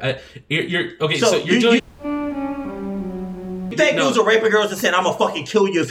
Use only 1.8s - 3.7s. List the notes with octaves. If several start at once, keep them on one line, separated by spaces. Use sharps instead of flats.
D4
C#4
G3
F#3
F#3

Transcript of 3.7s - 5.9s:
you think no, dudes are raping girls and saying I'm gonna fucking kill you if